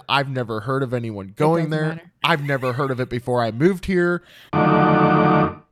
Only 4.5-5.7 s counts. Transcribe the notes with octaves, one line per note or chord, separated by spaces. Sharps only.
F2 D3 D#3 F#3 A3 D6